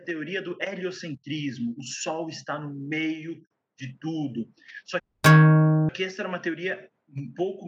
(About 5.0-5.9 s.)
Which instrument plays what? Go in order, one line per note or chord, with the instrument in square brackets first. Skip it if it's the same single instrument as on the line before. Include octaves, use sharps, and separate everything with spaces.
[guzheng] D#3 C#5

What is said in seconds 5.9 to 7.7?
que essa era uma teoria um pouco